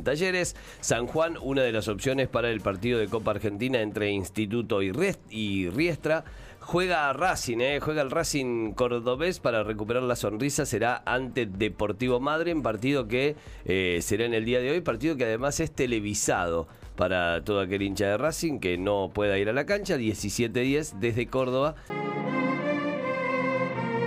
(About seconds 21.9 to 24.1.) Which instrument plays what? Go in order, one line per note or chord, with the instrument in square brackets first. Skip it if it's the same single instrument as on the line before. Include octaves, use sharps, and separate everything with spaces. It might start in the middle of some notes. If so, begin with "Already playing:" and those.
Already playing: [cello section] D3 F3 G#3 G#4
C4 C5
D4 D5
C3 F3 G#3 C4 C5
A#3 A#4